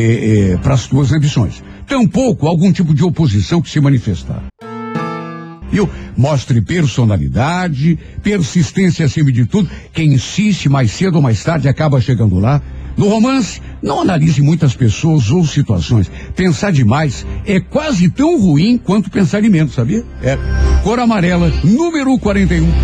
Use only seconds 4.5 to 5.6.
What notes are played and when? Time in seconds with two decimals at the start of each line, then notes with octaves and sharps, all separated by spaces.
4.61 A#2 A#3 A4
4.95 E3 D6